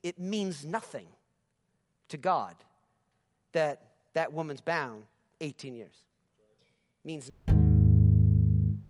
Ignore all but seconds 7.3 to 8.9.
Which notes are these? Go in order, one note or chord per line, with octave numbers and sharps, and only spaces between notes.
D#2 G#2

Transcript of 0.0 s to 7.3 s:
it means nothing to God that that woman's bound 18 years. Means